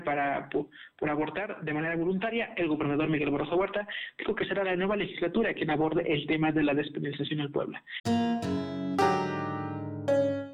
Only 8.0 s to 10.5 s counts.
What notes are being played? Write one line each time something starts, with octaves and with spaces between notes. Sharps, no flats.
E3 A#3 F4
F#2 C#3 E4
G#2 D3 D#3 F#3 G4
C#4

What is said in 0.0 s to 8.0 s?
para por, abortar de manera voluntaria, el gobernador Miguel Barroso Huerta dijo que será la nueva legislatura quien aborde el tema de la despenalización en Puebla.